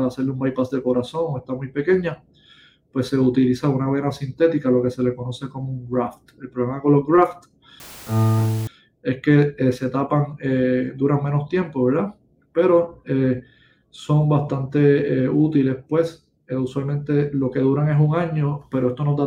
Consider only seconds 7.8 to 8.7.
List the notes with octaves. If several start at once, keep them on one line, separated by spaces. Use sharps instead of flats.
A2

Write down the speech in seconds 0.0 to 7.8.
hacerle un bypass de corazón o está muy pequeña, pues se utiliza una vena sintética, lo que se le conoce como un graft. El problema con los graft